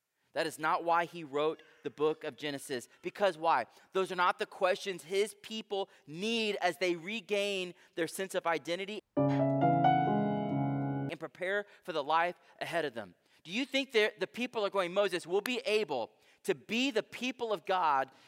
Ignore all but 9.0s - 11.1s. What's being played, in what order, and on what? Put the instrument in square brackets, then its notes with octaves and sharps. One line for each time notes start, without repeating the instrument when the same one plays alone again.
[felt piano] C#3 [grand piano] D5
[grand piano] E5
[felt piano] E3 [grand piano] F5
[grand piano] F#5
[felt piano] G#3
C#3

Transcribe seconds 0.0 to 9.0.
That is not why he wrote the book of Genesis. Because why? Those are not the questions his people need as they regain their sense of identity